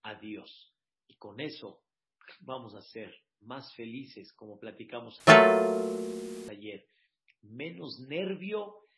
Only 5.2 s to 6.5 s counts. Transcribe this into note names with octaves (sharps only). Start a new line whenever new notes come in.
F#3 A3 A#3 F4 A4 B4